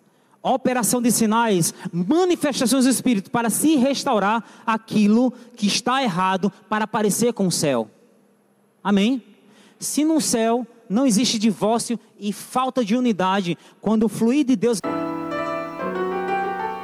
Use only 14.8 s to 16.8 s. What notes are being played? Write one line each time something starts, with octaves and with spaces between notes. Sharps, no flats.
G2 E3 B3 D4 E5
D5
E5
D5
F#2 F#3 B3 C5
F#4
G4
G4
G4
A4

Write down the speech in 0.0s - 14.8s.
operação de sinais, manifestações do Espírito, para se restaurar aquilo que está errado, para aparecer com o céu. Amém? Se no céu não existe divórcio e falta de unidade, quando o fluir de Deus